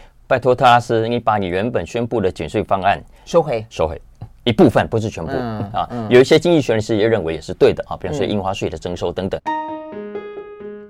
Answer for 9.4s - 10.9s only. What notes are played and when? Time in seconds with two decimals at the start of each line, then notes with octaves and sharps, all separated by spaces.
9.46 D#4 A#5
9.68 D#4
9.92 G#3
10.15 G#4
10.37 G#4
10.60 G#3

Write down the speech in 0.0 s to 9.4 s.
拜托特拉斯，你把你原本宣布的减税方案收回，收回。一部分，不是全部、嗯、啊。有一些经济学人士也认为也是对的啊，比方说印花税的征收等等。